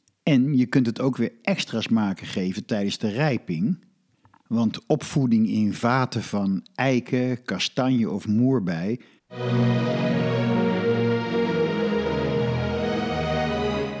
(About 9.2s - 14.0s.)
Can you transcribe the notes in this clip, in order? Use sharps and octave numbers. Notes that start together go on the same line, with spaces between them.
B2 F#3 A#3 B4 D#5
F#2 C#3 E3 A#3
B2 A#3 A#4 C#5
G#2 F#3 A#3 A#4
A#2 A#3
F#2 E3 A#3 A#4
G#2 E3 G#3
D#2 C#3 E3 G#3
E2 B2 G#3 A#4
G#2 E3 A#3 D#5 F#5
D#2 D#3 A#3
D#2 C#3 G#3 B5 D#6